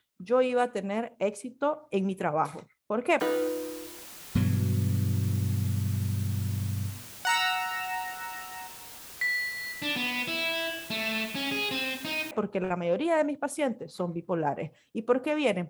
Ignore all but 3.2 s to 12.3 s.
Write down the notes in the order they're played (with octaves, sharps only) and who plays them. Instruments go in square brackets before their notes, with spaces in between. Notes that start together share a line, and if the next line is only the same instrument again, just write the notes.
[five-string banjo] D#4 F4 B4
[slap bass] G2 B2 E3 F#3
[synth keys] F#5 A#5 E6
[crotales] B6
[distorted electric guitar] D4
B3
E4
A3
C#4
G#4
C4
D#4